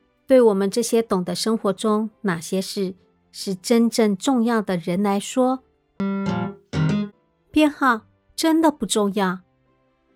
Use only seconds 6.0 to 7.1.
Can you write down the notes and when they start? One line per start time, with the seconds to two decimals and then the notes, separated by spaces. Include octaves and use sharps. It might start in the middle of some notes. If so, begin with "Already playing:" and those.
Already playing: G3
6.26 A#2 F3
6.73 C3 D#3 G3
6.89 G#3